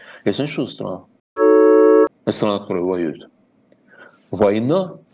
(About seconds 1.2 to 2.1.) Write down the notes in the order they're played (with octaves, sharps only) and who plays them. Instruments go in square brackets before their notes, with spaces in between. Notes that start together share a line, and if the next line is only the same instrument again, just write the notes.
[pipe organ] D#4 F#4 A4 C#5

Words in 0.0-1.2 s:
Я знаю, что страна?